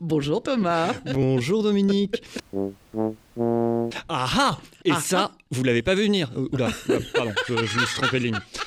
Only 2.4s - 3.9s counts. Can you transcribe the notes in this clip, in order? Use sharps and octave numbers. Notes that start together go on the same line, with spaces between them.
G2
A2
A#2